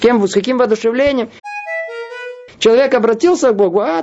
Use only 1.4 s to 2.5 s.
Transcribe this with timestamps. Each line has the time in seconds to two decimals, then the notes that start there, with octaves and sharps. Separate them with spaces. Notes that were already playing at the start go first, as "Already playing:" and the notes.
1.44 G#5
1.66 E5
1.87 A#4
2.09 B4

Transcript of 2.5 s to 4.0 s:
человек обратился к Богу, а